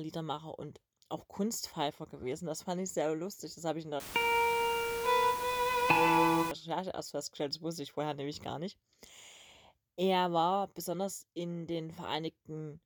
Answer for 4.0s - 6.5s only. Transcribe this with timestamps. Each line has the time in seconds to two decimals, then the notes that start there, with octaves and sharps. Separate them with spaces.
4.16 A#4
5.05 B4
5.41 B4
5.90 E3 G#5 A5